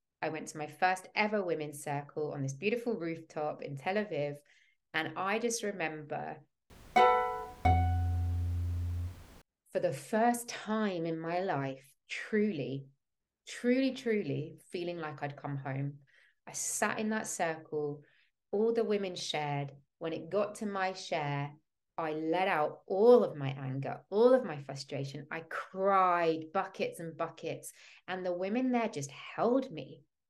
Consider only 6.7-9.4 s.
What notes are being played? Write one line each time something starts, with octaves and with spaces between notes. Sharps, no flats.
A4 B4 F#5
F2 F#5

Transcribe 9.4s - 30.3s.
for the first time in my life, truly, truly, truly feeling like I'd come home I sat in that circle, all the women shared. When it got to my share, I let out all of my anger, all of my frustration. I cried buckets and buckets. And the women there just held me